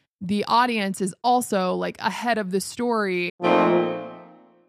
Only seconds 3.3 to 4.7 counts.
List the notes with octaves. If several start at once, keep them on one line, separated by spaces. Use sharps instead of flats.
A#2 F3 A3 C4 D#4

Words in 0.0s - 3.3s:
the audience is also like ahead of the story.